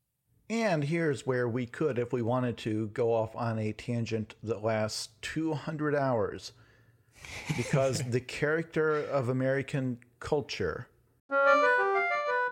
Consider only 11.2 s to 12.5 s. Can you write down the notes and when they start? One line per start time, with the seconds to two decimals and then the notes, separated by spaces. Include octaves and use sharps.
11.31 C#4
11.46 D5
11.62 B4
11.78 G4
11.95 F5
12.10 D5
12.28 B4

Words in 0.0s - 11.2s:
And here's where we could, if we wanted to, go off on a tangent that lasts 200 hours. Because the character of American culture,